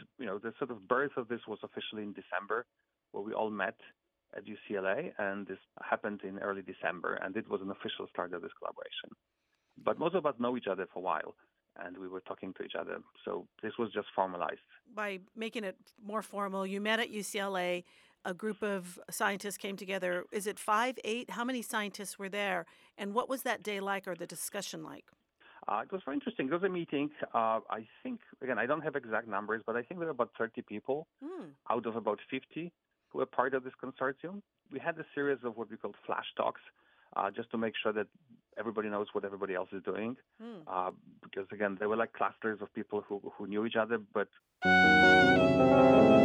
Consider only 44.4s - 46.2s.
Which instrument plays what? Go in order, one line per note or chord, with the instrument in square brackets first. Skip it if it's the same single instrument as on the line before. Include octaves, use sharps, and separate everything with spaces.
[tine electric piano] F#2 F#3 [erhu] F#5
[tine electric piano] D#2 D#3
F#2 F#3
C3 C4
[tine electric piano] C#3 C#4 [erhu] E5
[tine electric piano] C3 C4
C#4
C3 C4
G#3
A2 A3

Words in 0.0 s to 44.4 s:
you know, the sort of birth of this was officially in December, where we all met at UCLA, and this happened in early December, and it was an official start of this collaboration. But most of us know each other for a while, and we were talking to each other. So this was just formalized. By making it more formal, you met at UCLA. A group of scientists came together. Is it five, eight? How many scientists were there? And what was that day like or the discussion like? Uh, it was very interesting. It was a meeting. Uh, I think, again, I don't have exact numbers, but I think there were about 30 people mm. out of about 50 who were part of this consortium. We had a series of what we called flash talks, uh, just to make sure that everybody knows what everybody else is doing. Mm. Uh, because again, there were like clusters of people who, who knew each other, but